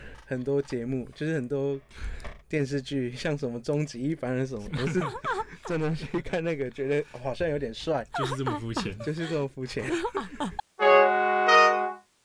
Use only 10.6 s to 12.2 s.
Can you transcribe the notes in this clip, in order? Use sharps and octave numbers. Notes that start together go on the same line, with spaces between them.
G#3 F#4 G#4 C#5
A#4 D#5